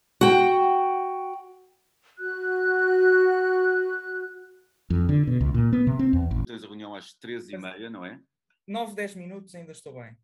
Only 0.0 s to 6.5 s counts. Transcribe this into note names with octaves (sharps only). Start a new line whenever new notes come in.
F#4 G5
F#4 F#6
F2
D3
B2
C#2
A#2
B3
C3
C4
E2
A1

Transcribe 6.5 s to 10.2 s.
tens a reunião às 13h30, não é? 9, 10 minutos ainda estou bem.